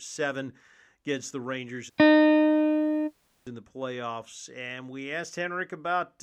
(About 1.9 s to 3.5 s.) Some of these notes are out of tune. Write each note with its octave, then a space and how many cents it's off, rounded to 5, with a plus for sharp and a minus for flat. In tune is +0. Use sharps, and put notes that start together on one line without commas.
D#4 -30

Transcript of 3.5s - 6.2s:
in the playoffs, and we asked Henrik about